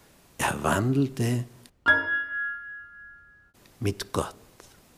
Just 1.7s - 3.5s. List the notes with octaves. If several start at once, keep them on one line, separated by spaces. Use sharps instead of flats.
F6 G#6